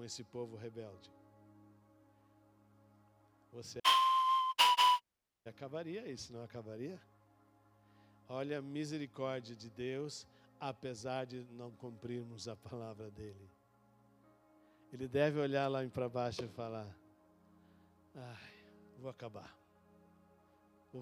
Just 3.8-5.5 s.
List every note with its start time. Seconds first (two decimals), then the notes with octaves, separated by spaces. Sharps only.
3.85 C6
4.59 B5
4.78 B5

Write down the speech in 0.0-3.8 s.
esse povo rebelde? Você